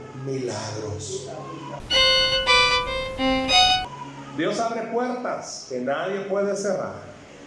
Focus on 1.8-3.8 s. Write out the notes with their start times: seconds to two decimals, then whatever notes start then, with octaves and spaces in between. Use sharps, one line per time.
1.90 C5 F#6
2.46 B4 D6
2.86 C5
3.18 C4
3.48 F#5 D#6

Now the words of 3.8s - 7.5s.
Dios abre puertas que nadie puede cerrar,